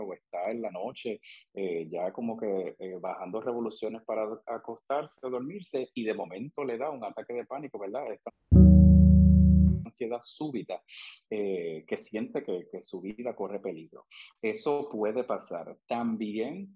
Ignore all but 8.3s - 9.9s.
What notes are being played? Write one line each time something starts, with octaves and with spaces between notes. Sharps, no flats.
D#2 G#2 D#3 F#3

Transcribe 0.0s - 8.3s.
O está en la noche eh, ya como que bajando revoluciones para acostarse, dormirse, y de momento le da un ataque de pánico, ¿verdad? Esta